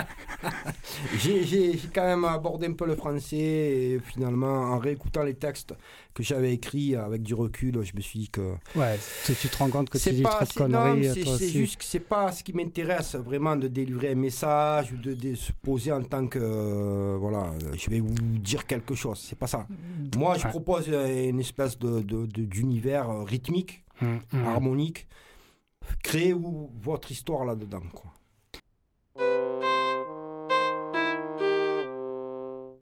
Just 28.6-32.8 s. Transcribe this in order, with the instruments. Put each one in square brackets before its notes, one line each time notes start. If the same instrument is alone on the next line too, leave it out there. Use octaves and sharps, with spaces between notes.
[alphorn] C3 [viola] B4
[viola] C5
[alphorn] D#3
[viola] C5
E4
G4
[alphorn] C3